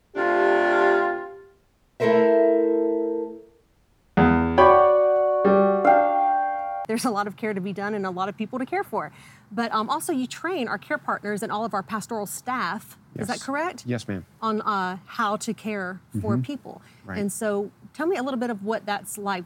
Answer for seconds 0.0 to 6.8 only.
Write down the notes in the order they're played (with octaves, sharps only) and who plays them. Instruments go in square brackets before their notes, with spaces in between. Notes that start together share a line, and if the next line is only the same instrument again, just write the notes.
[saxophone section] C3 A3 D4 [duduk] F4 [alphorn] G4
[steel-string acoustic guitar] A3 E4 A4 A#4 C5 E5
[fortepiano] E2
[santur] F#4 D5 F#5 [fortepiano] C#5 G5 B5
[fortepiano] G3
[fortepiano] D4 [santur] F5 G5